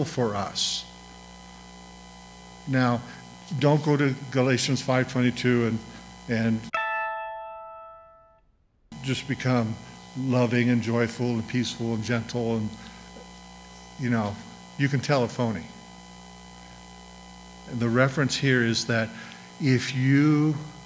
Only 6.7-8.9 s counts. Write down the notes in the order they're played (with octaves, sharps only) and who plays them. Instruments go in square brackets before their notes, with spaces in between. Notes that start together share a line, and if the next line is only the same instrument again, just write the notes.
[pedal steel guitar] E5 A5